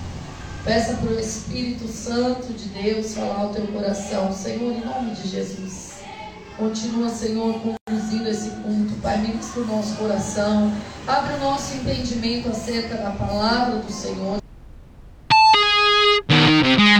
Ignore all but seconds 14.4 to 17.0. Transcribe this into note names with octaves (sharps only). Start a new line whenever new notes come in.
A5
G#4
D#3 B3
D#3
C3
G#3